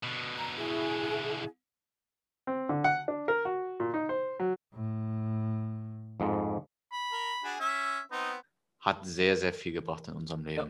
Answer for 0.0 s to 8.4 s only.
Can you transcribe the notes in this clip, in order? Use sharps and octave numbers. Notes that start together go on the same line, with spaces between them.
B2 D3
A#5
E4 G#4
C4
D3
F#5
D4
A#4
F#4
A#2
D#4
C5
F#3
A2
F2 G#2
B5
A#4
D4 F#4 G#4
C#4 E5
B3 C4 D#4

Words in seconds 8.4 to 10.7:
hat sehr, sehr viel gebracht in unserem Leben.